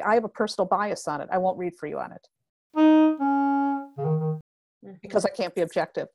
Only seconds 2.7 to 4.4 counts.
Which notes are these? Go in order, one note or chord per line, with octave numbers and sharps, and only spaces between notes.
D#4
C#4
C#3
D#3
D#3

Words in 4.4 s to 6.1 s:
mm-hmm. because I can't be objective.